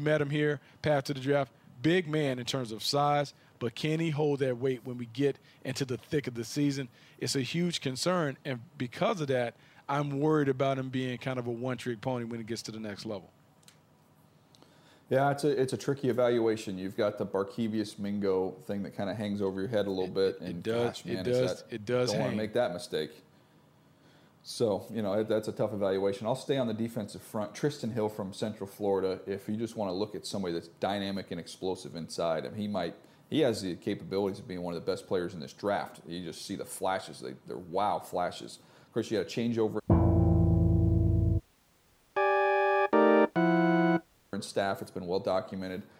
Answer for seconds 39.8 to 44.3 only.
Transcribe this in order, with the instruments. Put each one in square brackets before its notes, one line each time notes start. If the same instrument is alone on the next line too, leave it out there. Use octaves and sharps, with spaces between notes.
[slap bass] A1 F2 A#2 E3
[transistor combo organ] G4 D5 G#5
A3 D#4 G4 A#4 D5
F3 E4 F#5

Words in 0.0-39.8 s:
met him here, path to the draft. Big man in terms of size, but can he hold that weight when we get into the thick of the season? It's a huge concern. And because of that, I'm worried about him being kind of a one trick pony when he gets to the next level. Yeah, it's a it's a tricky evaluation. You've got the Barkevius Mingo thing that kind of hangs over your head a little bit, and it does. Gosh, man, it does. That, it does. Don't want to make that mistake. So you know that's a tough evaluation. I'll stay on the defensive front. Trysten Hill from Central Florida. If you just want to look at somebody that's dynamic and explosive inside, I mean, he might. He has the capabilities of being one of the best players in this draft. You just see the flashes; they, they're wow flashes. Of course, you had a changeover